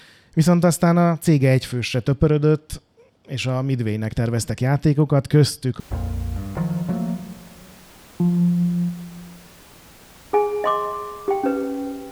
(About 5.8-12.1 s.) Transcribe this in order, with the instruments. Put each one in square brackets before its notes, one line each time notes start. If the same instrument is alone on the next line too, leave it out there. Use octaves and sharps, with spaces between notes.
[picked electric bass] A#1 F2 A#2
G2
D#3 F3 F#3
F3 F#3 A3 A#3
[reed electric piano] F3
[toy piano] G#4 G#5
D#5 C6 D6
G4 G5
C#4 B4